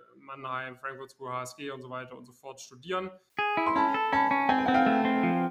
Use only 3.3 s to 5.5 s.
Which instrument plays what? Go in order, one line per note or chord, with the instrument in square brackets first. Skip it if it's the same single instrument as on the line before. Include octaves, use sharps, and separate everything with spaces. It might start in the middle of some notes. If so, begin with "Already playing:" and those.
[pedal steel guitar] G#4
E4
[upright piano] C6
[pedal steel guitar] C#4 [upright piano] A5 B5
[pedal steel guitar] A4
[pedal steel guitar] C#4 [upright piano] A5 B5
[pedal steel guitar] C#4
[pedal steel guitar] C4 [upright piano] G#5
[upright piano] G5
[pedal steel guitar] C4 [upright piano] F#5
[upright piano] F5 G5
[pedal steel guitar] A3
C4
F3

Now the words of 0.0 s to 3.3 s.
Mannheim, Frankfurt School, HSG und so weiter und so fort studieren